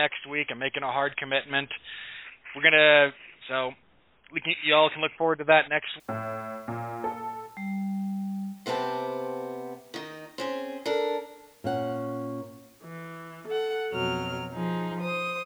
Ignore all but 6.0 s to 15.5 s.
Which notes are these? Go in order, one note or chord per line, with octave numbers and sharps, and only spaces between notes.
A2
A#2
A4
G3
C3 B3 C4 G4 A5
D#3 D#4
C4 C#4 G#4
D4 A4 A#4
A#2 C#4 F#5
E3
A4 F#5
F2 B2 F#3 F6
F3 D#4 G#4
C5 D#6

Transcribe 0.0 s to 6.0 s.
next week. I'm making a hard commitment. We're going to, so we can, y'all can look forward to that next